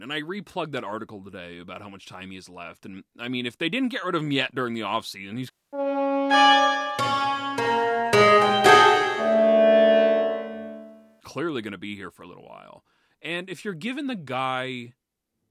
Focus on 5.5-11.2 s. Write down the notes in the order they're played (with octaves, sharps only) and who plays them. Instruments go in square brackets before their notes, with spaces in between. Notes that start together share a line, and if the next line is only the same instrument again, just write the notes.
[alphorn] C#4
[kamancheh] D5 G#5
[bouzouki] C#4
A#3
G#3
G5
F#4 G#4 A4 G5
[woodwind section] F#2 D3 A3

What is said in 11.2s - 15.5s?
clearly going to be here for a little while. And if you're giving the guy